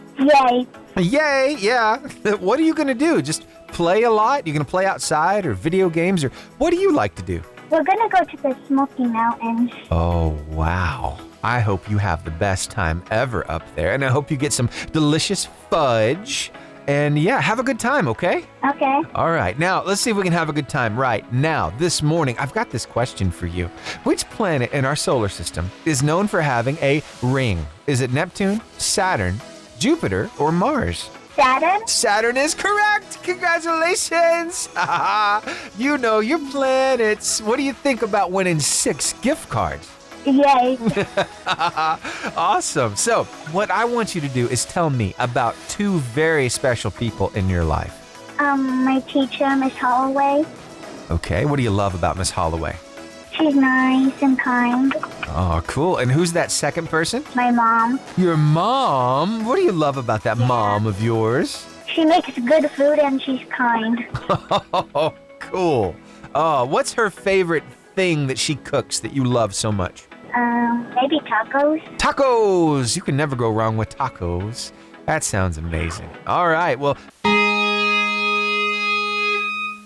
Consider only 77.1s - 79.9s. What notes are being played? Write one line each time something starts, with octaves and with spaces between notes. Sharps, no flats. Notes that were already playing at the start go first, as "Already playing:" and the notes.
G#3 G#4 A#5 D#6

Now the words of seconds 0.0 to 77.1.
Yay. Yay, yeah. what are you going to do? Just play a lot? You're going to play outside or video games or what do you like to do? We're gonna go to the Smoky Mountains. Oh, wow. I hope you have the best time ever up there and I hope you get some delicious fudge. And yeah, have a good time, okay? Okay. All right, now let's see if we can have a good time right now, this morning. I've got this question for you. Which planet in our solar system is known for having a ring? Is it Neptune, Saturn, Jupiter, or Mars? Saturn. Saturn is correct! Congratulations! you know your planets. What do you think about winning six gift cards? Yay. Awesome. So, what I want you to do is tell me about two very special people in your life. um, my teacher, Miss Holloway. Okay, what do you love about Miss Holloway? She's nice and kind. Oh, cool. And who's that second person? My mom. Your mom. What do you love about that mom of yours? She makes good food and she's kind. Oh, cool. Oh, what's her favorite thing that she cooks that you love so much? Um, maybe tacos. Tacos. You can never go wrong with tacos. That sounds amazing. All right. Well,